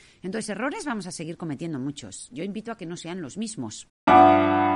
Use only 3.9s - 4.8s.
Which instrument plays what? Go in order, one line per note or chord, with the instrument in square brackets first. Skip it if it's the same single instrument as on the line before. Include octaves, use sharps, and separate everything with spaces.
[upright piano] G2 F3 E5 F#5 D6